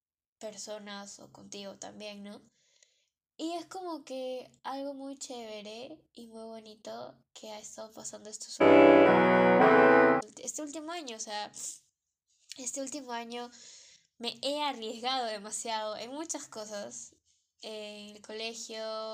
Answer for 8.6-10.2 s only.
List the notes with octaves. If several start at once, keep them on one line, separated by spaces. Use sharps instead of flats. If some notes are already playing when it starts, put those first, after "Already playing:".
Already playing: G2 E3 G#3 C#4 E4
E2 B2 F#3
E2 C#3 E3 A3 C4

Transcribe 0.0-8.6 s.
personas o contigo también, ¿no? Y es como que algo muy chévere y muy bonito que ha estado pasando estos